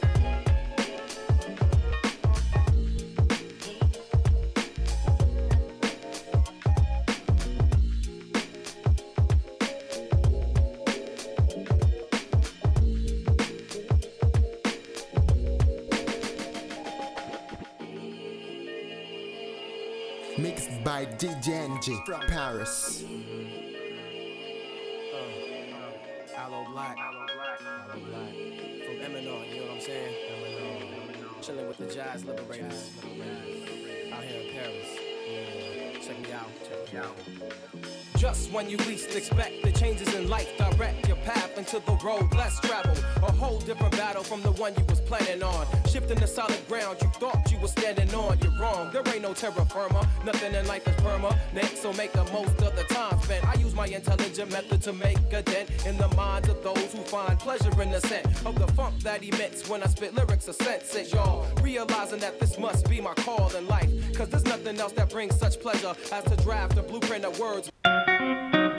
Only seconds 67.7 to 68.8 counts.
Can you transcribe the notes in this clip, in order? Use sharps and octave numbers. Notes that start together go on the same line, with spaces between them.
F#3 F5
F#4
C4
F#3 D#4